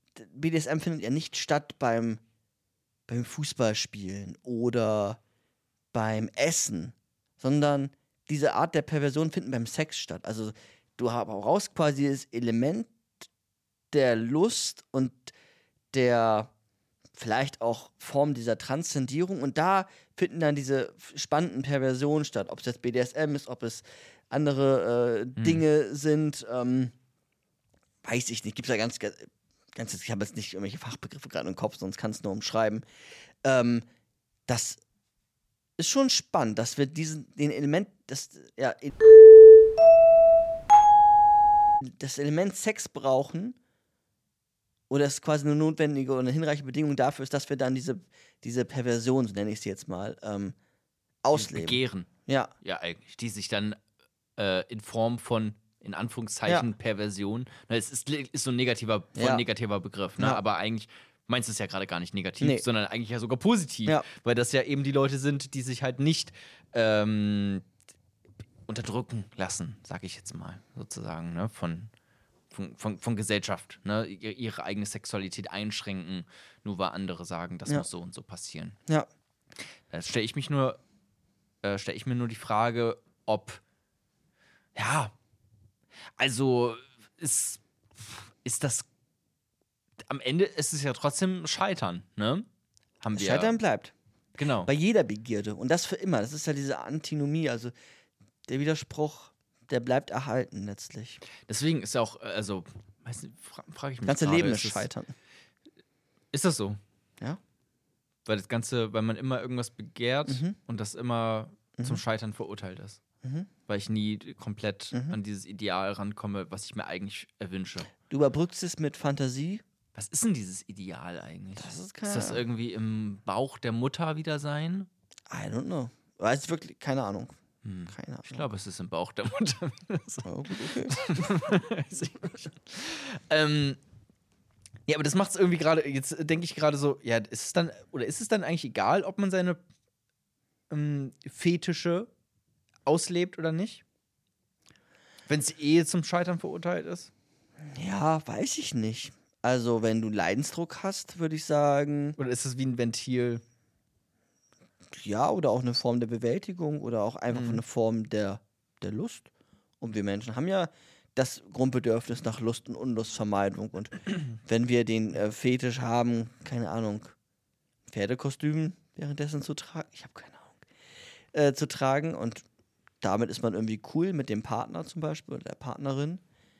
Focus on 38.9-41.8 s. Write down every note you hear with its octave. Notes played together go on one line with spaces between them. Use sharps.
A4
E5
G#5